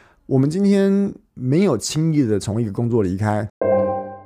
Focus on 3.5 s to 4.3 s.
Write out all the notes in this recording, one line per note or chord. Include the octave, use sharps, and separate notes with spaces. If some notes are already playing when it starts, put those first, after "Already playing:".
G2 C5
G5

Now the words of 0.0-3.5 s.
我们今天没有轻易的从一个工作离开。